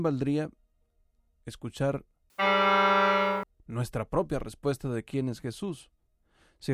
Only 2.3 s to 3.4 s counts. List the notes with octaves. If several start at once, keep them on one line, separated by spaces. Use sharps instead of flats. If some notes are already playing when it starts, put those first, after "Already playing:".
G#2 G3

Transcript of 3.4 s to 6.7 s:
nuestra propia respuesta de quién es Jesús. Si